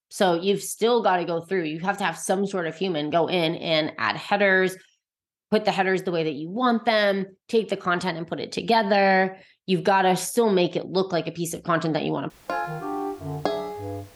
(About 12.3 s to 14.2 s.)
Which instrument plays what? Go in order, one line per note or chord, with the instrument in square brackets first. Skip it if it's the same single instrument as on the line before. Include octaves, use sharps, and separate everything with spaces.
[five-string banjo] F4 [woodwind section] A4 C5 G#5
[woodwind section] D#3
D4 F#4 G4
F#2 D3
[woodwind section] F#3 D4 E5 [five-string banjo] G#4
[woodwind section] G2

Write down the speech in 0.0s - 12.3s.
So you've still got to go through. You have to have some sort of human go in and add headers, put the headers the way that you want them, take the content and put it together. You've got to still make it look like a piece of content that you want